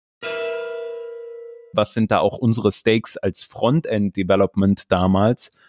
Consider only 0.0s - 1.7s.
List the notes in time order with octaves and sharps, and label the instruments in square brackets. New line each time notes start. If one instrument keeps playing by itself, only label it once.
[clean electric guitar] A#4 B4 E5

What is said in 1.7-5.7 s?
Was sind da auch unsere Stakes als Frontend-Development damals?